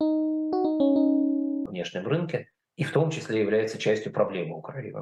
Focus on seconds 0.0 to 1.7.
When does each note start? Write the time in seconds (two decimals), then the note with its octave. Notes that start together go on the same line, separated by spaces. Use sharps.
0.01 D#4
0.53 F#4
0.64 D#4
0.80 C#4
0.96 D#4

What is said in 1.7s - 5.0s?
внешнем рынке, и в том числе является частью проблемы Украины